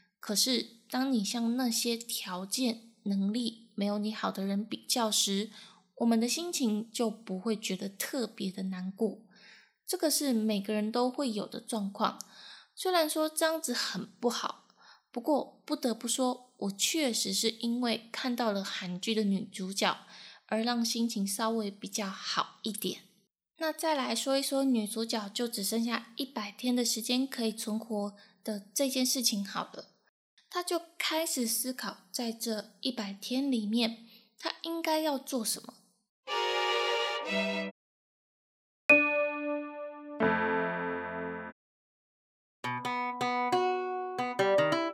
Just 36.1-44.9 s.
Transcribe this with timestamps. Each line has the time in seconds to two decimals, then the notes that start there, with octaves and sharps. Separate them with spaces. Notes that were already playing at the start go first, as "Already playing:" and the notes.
36.28 F#4 G#4 A#4 C5 D5
37.26 G3 D#4 B4 E5
38.89 D4 D#7
40.20 F2 A3
42.64 B2
42.85 B3
43.21 B3
43.52 F#4
44.18 B3
44.39 G3
44.58 D#3
44.72 E4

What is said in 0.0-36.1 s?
可是，当你向那些条件、能力没有你好的人比较时，我们的心情就不会觉得特别的难过。这个是每个人都会有的状况。虽然说这样子很不好，不过不得不说，我确实是因为看到了韩剧的女主角。而让心情稍微比较好一点。那再来说一说女主角就只剩下一百天的时间可以存活的这件事情好了。她就开始思考，在这一百天里面，她应该要做什么。